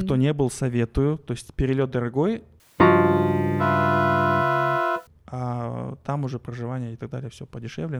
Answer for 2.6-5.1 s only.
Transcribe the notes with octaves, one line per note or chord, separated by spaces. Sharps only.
C#2 G2 F3 F#4 A#5
F4 B4 E5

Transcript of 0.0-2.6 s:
Кто не был, советую. То есть перелет дорогой,